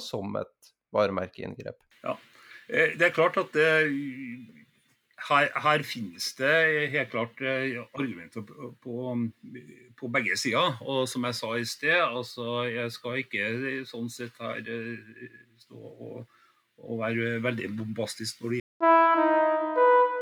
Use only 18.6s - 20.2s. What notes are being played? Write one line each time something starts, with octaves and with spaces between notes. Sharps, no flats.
E4
D#4
B4